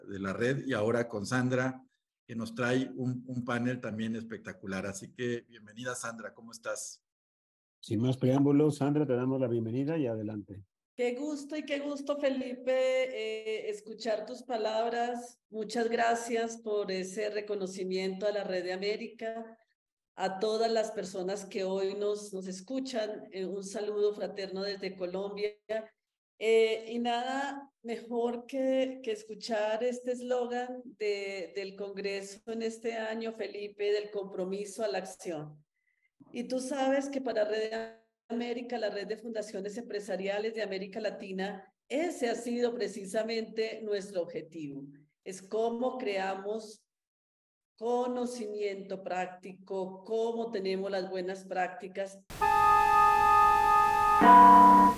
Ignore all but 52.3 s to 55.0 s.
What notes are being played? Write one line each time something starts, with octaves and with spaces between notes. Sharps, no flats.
G#4 A5 D#6
G2 A#3 B4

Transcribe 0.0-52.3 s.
de la red, y ahora con Sandra, que nos trae un, un panel también espectacular. Así que bienvenida Sandra, ¿cómo estás? Sin más preámbulos, Sandra, te damos la bienvenida y adelante. Qué gusto y qué gusto, Felipe, eh, escuchar tus palabras. Muchas gracias por ese reconocimiento a la Red de América, a todas las personas que hoy nos, nos escuchan. Eh, un saludo fraterno desde Colombia. Eh, y nada mejor que, que escuchar este eslogan de, del Congreso en este año, Felipe, del compromiso a la acción. Y tú sabes que para Red América, la red de fundaciones empresariales de América Latina, ese ha sido precisamente nuestro objetivo. Es cómo creamos conocimiento práctico, cómo tenemos las buenas prácticas